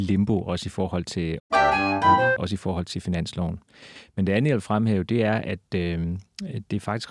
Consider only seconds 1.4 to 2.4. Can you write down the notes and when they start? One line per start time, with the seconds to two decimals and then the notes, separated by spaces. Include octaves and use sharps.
1.53 D2 D4 G4 E5 G5 D6
1.71 G2 G#5
2.02 F#2 A2 D#3 G5 B5
2.17 B2 C5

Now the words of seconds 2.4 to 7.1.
også i forhold til finansloven. Men det andet, jeg vil fremhæve, det er, at øh, det faktisk